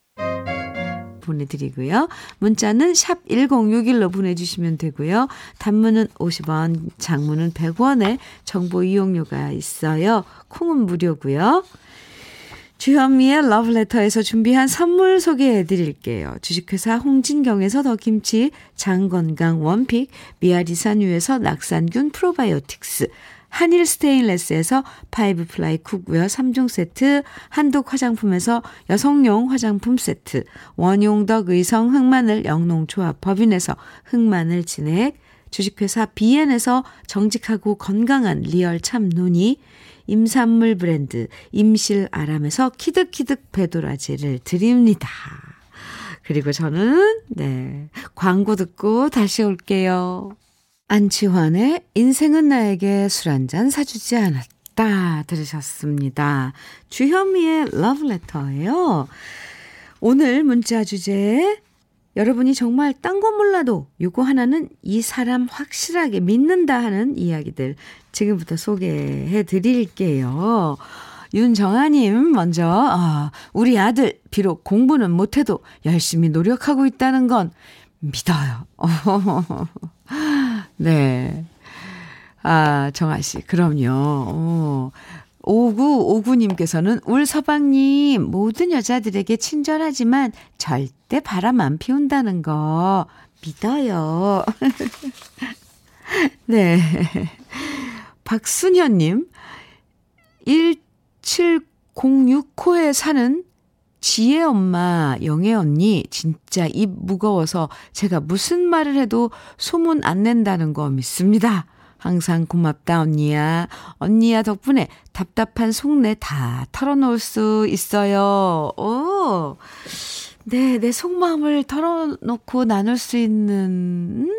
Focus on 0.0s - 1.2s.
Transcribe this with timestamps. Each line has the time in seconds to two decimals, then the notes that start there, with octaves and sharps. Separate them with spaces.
0.17 G2 F3 C4 C5 D#5
0.45 F2 D#3 G3 C4 C#5 F5
0.74 G2 F3 A#3 C#5 F5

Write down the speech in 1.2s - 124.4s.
보내드리고요. 문자는 샵 1061로 보내주시면 되고요. 단문은 50원, 장문은 100원에 정보 이용료가 있어요. 콩은 무료고요. 주현미의 러브레터에서 준비한 선물 소개해 드릴게요. 주식회사 홍진경에서 더김치, 장건강 one pick, 미야리산유에서 낙산균 프로바이오틱스, 한일 스테인레스에서 five ply cookware 3종 세트, 한독 화장품에서 여성용 화장품 세트, 원용덕 의성 흑마늘 영농조합 법인에서 흑마늘 진액, 주식회사 비엔에서 정직하고 건강한 리얼 참논이, 임산물 브랜드 임실 아람에서 키득키득 배도라지를 드립니다. 그리고 저는 네 광고 듣고 다시 올게요. 안치환의 인생은 나에게 술한잔 사주지 않았다 들으셨습니다. 주현미의 러브레터예요. 오늘 문자 주제 여러분이 정말 딴건 몰라도 요거 하나는 이 사람 확실하게 믿는다 하는 이야기들 지금부터 소개해 드릴게요. 윤정아님, 먼저, 아, 우리 아들, 비록 공부는 못해도 열심히 노력하고 있다는 건 믿어요. 네. 아, 정아 씨, 그럼요. 어. 5959님께서는 울 서방님, 모든 여자들에게 친절하지만 절대 바람 안 피운다는 거 믿어요. 네. 박순현님, 1706호에 사는 지혜 엄마, 영애 언니, 진짜 입 무거워서 제가 무슨 말을 해도 소문 안 낸다는 거 믿습니다. 항상 고맙다, 언니야. 언니야 덕분에 답답한 속내 다 털어놓을 수 있어요. 오. 네, 내 속마음을 털어놓고 나눌 수 있는,